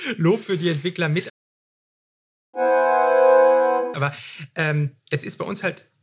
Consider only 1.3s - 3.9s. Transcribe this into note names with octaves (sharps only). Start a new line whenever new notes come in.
B3 E4 C5 F#5 G#5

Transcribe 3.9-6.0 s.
Aber ähm, es ist bei uns halt